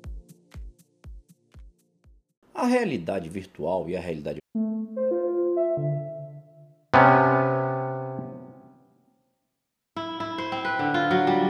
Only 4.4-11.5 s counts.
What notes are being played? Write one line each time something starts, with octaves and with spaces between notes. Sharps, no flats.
A3
C5
F4
E5
D3
C3 B3 C#4
E4
E4
C5
C4
B4
D3
F4
F#3
G3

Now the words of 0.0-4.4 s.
A realidade virtual e a realidade